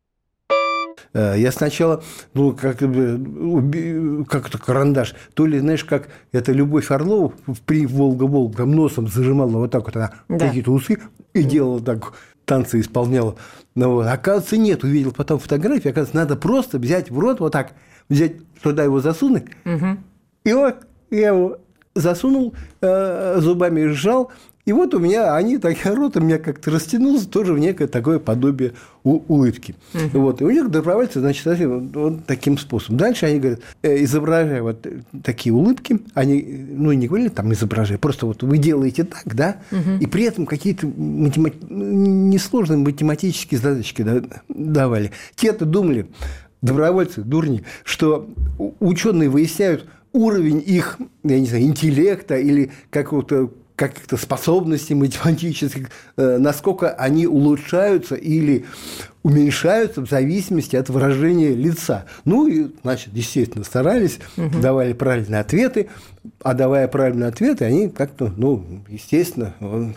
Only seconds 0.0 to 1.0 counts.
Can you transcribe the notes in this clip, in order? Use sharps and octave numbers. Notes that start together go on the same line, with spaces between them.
E4 C#5 D6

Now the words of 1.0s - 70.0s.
Э, я сначала, ну, как, как это карандаш, то ли, знаешь, как это Любовь Орлова при «Волга-Волга» носом зажимала вот так вот она да. какие-то усы и делала так танцы исполняла. Но вот, оказывается, нет. Увидел потом фотографии. Оказывается, надо просто взять в рот вот так, взять туда его засунуть, угу. и вот я его засунул, э, зубами сжал, и вот у меня они, так рот у меня как-то растянулся тоже в некое такое подобие улыбки. Угу. Вот. И у них добровольцы, значит, вот, вот таким способом. Дальше они говорят, э, изображая вот такие улыбки, они, ну, не говорили там изображая, просто вот вы делаете так, да, угу. и при этом какие-то математи... несложные математические задачки давали. Те-то думали, добровольцы, дурни, что ученые выясняют уровень их, я не знаю, интеллекта или какого-то каких-то способностей математических, э, насколько они улучшаются или уменьшаются в зависимости от выражения лица. Ну и, значит, естественно, старались, угу. давали правильные ответы, а давая правильные ответы, они как-то, ну, естественно,